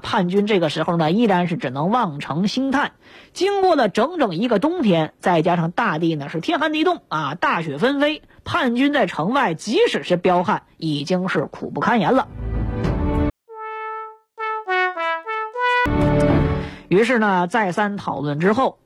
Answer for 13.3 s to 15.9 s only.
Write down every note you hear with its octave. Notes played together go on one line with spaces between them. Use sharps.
A4
A4
F#4
E4
A4
B4